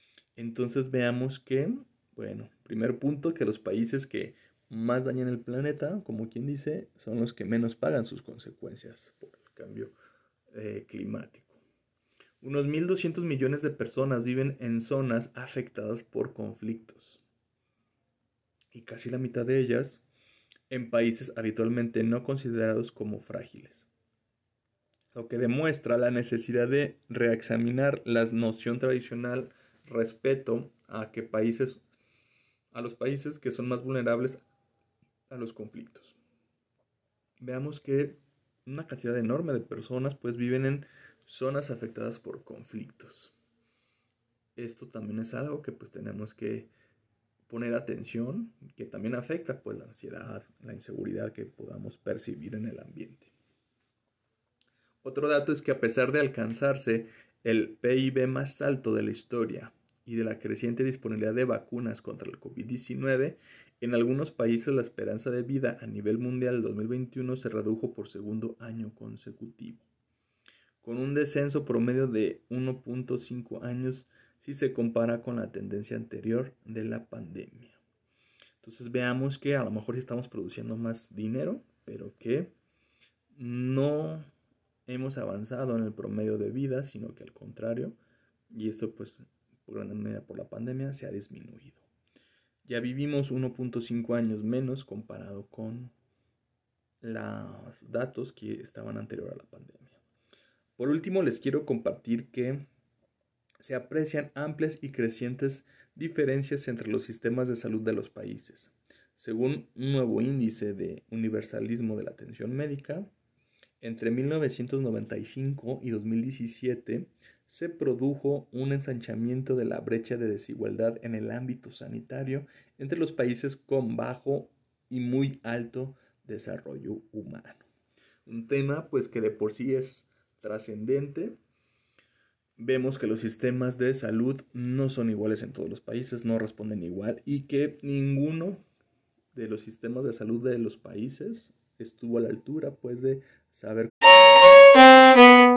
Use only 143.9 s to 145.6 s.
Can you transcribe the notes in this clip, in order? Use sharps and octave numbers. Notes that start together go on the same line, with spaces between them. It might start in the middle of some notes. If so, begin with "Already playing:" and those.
C#5 A#5
C#5
C4
B3